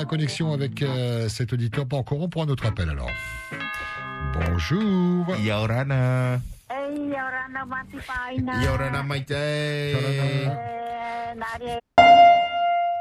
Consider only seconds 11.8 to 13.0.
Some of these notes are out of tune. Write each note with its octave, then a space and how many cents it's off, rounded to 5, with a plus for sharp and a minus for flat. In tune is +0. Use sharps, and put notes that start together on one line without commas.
F5 -10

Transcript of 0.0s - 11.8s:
connexion avec euh, cet auditeur? Pas encore, on prend un autre appel alors. Bonjour. Ia orana. Ei, orana mati paina. Ia orana mai te.